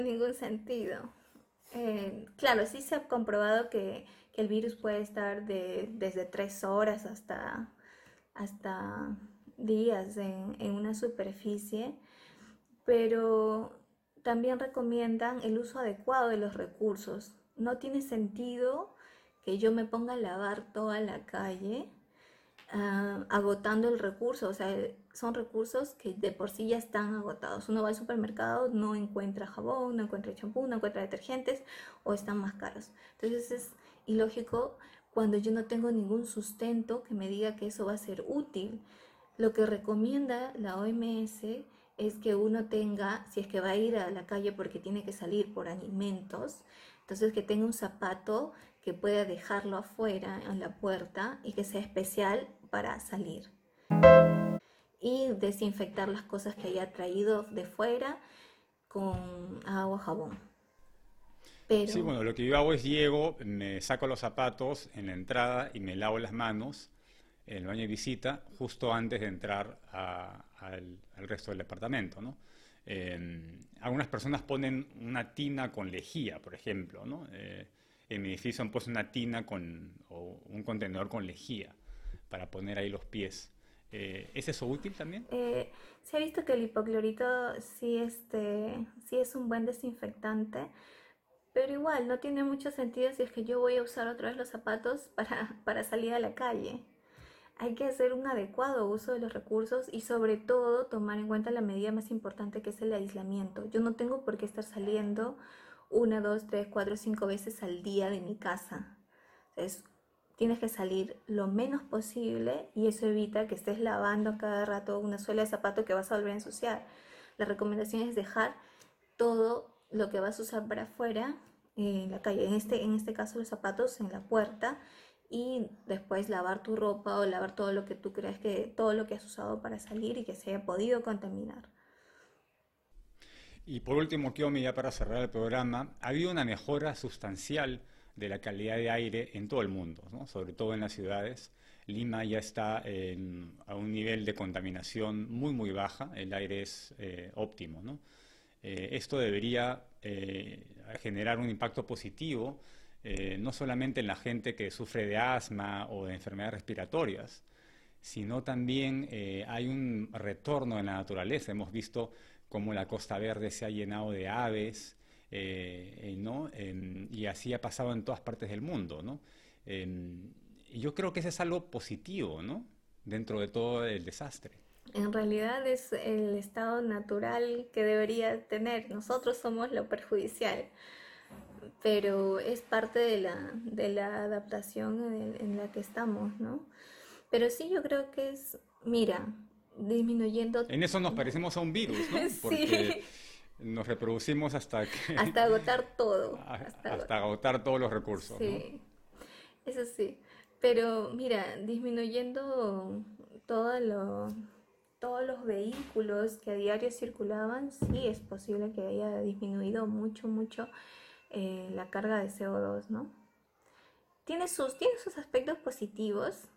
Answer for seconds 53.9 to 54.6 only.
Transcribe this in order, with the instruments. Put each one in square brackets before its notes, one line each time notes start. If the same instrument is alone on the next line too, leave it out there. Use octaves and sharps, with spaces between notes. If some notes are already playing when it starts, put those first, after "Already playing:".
Already playing: [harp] E3 G#3 B3 D4 G#4
[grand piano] C5 E5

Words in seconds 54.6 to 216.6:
Y desinfectar las cosas que haya traído de fuera con agua, jabón. Sí, bueno, lo que yo hago es llego, me saco los zapatos en la entrada y me lavo las manos en el baño de visita justo antes de entrar al, resto del departamento, ¿no? Em, algunas personas ponen una tina con lejía, por ejemplo, ¿no? Eh, en mi edificio han puesto una tina con, o un contenedor con lejía para poner ahí los pies. Eh, ¿Es eso útil también? Eh, se ha visto que el hipoclorito sí, este, sí es un buen desinfectante, pero igual no tiene mucho sentido si es que yo voy a usar otra vez los zapatos para, para salir a la calle. Hay que hacer un adecuado uso de los recursos y sobre todo tomar en cuenta la medida más importante que es el aislamiento. Yo no tengo por qué estar saliendo una, dos, tres, cuatro, cinco veces al día de mi casa. Es, tienes que salir lo menos posible y eso evita que estés lavando cada rato una suela de zapato que vas a volver a ensuciar. La recomendación es dejar todo lo que vas a usar para afuera, en la calle, en este, en este caso los zapatos en la puerta y después lavar tu ropa o lavar todo lo que tú creas que todo lo que has usado para salir y que se haya podido contaminar. Y por último, Kiomi, ya para cerrar el programa, ha habido una mejora sustancial de la calidad de aire en todo el mundo, sobre todo en las ciudades. Lima ya está a un nivel de contaminación muy, muy baja, el aire es eh, óptimo. ¿no? Eh, esto debería eh, generar un impacto positivo eh, no solamente en la gente que sufre de asma o de enfermedades respiratorias, sino también hay un retorno en la naturaleza. Hemos visto cómo la Costa Verde se ha llenado de aves, ¿no? Em, y así ha pasado en todas partes del mundo. ¿no? Em, yo creo que eso es algo positivo ¿no? dentro de todo el desastre. En realidad es el estado natural que debería tener. Nosotros somos lo perjudicial, pero es parte de la, de la adaptación en, la que estamos, ¿no? Pero sí yo creo que es, mira, disminuyendo... En eso nos parecemos a un virus, ¿no? Porque nos reproducimos hasta que... Hasta agotar todo. Hasta, agotar todos los recursos. Sí, eso sí. Pero mira, disminuyendo todo lo todos los vehículos que a diario circulaban, sí es posible que haya disminuido mucho, mucho eh, la carga de CO2, ¿no? Tiene sus, tiene sus aspectos positivos